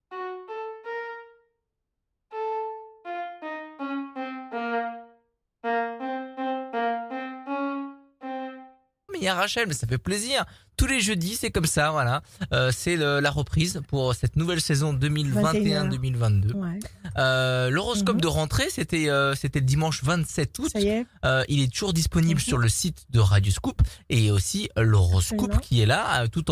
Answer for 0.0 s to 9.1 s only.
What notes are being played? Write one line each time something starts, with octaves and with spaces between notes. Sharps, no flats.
F#4
A4
A#4
A4
F4
D#4
C#4
C4
A#3
A#3
C4
C4
A#3
C4
C#4
C4